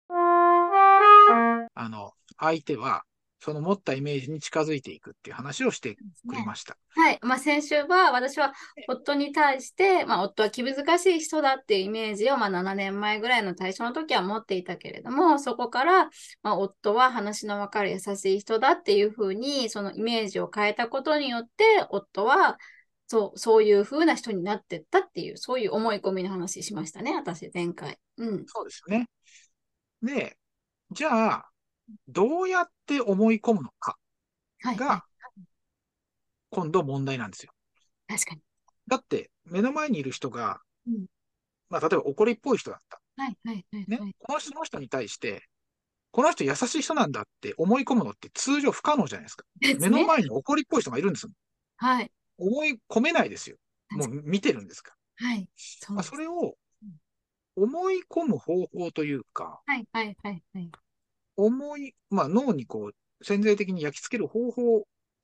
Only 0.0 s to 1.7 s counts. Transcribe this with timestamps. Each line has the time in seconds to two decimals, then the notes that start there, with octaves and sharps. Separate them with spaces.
0.12 F4
0.70 G4
0.99 G#4
1.29 A#3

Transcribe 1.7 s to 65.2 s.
あの、相手は、その持ったイメージに近づいていくっていう話をしてくれました。はい。まあ、先週は、私は 夫に対して、まあ、夫は気難しい人だっていうイメージを、まあ、7年前ぐらいの対象の時は持っていたけれども、そこから、まあ、夫は話のわかる優しい人だっていうふうに、そのイメージを変えたことによって、夫は、そう、そういうふうな人になってったっていう、そういう思い込みの話しましたね、私、前回。うん。そうですね。で、じゃあ、どうやって思い込むのかはい。が、今度問題なんですよ。確かに。だって、目の前にいる人が、うんまあ、例えば怒りっぽい人だった。はい、はい、はい。ね。はいこの人の人に対して、この人優しい人なんだって思い込むのって通常不可能じゃないですか。です目のね。前に怒りっぽい人がいるんです。はい。思い込めないですよ。もう見てるんですから。はい。そうまあ、それを思い込む方法というか、はい、はい、はい、はい。思い、まあ脳にこう潜在的に焼き付ける方法を